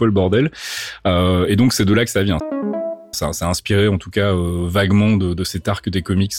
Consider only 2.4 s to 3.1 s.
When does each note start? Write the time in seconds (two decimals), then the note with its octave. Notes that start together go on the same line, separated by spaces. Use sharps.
2.41 D#4
2.52 C#4
2.62 G#3
2.73 E4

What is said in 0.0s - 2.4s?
peu le bordel. Euh, euh, et donc c'est de là que ça vient.